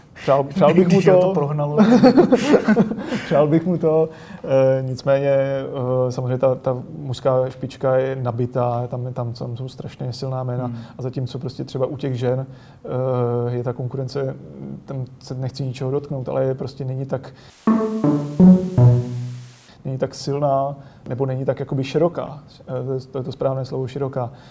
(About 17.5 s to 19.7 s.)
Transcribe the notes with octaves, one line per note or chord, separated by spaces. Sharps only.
A3
D3
F#3
B2